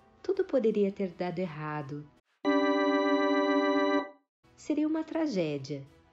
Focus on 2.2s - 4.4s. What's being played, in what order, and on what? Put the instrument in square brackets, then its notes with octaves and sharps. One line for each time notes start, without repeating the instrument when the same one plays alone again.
[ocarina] C#4 [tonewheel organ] D4 G4 B5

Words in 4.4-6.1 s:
Seria uma tragédia.